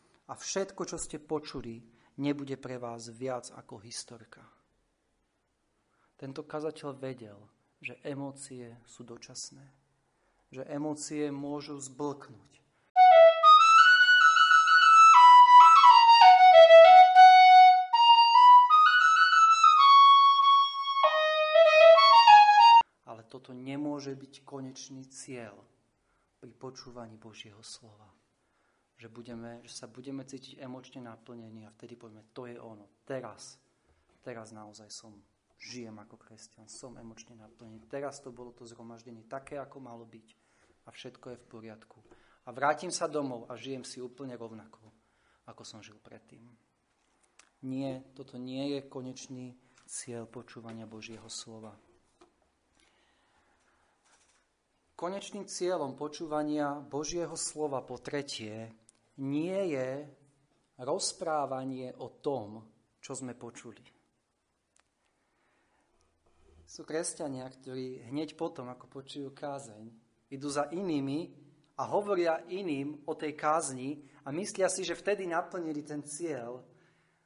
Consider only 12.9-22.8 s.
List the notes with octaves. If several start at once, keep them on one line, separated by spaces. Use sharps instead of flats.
F#5
E5
D#6
E6
F#6
F#6
E6
F#6
E6
F#6
E6
B5
B5
E6
C#6
B5
A#5
A#5
F#5
F#5
E5
E5
F#5
F#5
A#5
A#5
B5
D#6
F#6
E6
F#6
E6
E6
D#6
C#6
C#6
D#5
E5
D#5
E5
C#6
A#5
G#5
G#5
A#5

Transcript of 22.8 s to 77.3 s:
ale toto nemôže byť konečný cieľ pri počúvaní Božieho slova. Že, budeme, že sa budeme cítiť emočne naplnení a vtedy povieme, to je ono. Teraz, teraz naozaj som, žijem ako kresťan, som emočne naplnený. Teraz to bolo to zhromaždenie také, ako malo byť a všetko je v poriadku. A vrátim sa domov a žijem si úplne rovnako, ako som žil predtým. Nie, toto nie je konečný cieľ počúvania Božieho slova. Konečným cieľom počúvania Božieho slova po tretie nie je rozprávanie o tom, čo sme počuli. Sú kresťania, ktorí hneď potom, ako počujú kázeň, idú za inými a hovoria iným o tej kázni a myslia si, že vtedy naplnili ten cieľ